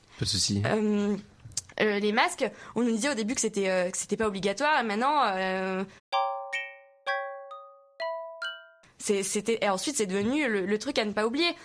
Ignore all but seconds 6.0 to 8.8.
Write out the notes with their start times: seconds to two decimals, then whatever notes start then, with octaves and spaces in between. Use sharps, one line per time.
6.12 C#5 G5 A#5 C6 D6
6.53 A#6 C#7 D7 E7 G7
7.07 C#5 G5 C#6 G6 G#6 B6
7.51 D#6
8.00 E5 B5
8.42 F6 G6 F#7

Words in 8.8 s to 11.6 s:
c'était et ensuite c'est devenu le, truc à ne pas oublier.